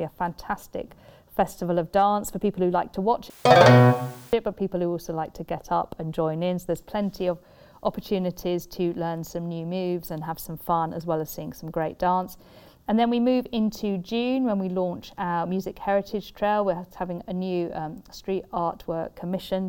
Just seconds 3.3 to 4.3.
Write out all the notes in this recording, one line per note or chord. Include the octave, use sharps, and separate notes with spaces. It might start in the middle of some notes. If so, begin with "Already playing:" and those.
B3
E3
F3
A2
B2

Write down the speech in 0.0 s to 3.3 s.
to be a fantastic festival of dance for people who like to watch